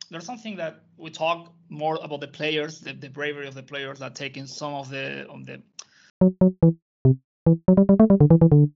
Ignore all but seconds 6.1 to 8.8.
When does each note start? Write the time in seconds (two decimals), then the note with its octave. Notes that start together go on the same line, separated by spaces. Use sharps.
6.21 F#3
6.41 F#3
6.63 E3
7.05 C3
7.47 E3
7.68 F#3
7.77 G3
7.89 G3
8.00 A3
8.10 G3
8.21 D3
8.30 E3
8.41 E3
8.52 D3